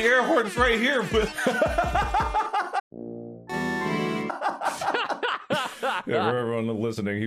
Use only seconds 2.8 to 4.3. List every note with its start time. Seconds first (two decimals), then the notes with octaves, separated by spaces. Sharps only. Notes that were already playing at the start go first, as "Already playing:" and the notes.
2.92 A#1
3.49 E2 G3 F#4 A5
3.81 D2 E3 G#3 E4 C6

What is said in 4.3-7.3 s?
Yeah, for everyone listening, he